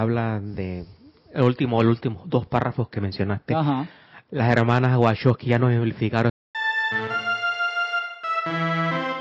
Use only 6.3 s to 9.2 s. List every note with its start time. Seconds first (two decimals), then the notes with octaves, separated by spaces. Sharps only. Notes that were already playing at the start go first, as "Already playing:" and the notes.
6.55 A5
6.92 A2
7.10 F5
8.24 E5
8.46 E3
8.91 C4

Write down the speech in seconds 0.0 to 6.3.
hablan de el último, los últimos dos párrafos que mencionaste, Ajá. las hermanas Wachowski ya nos explicaron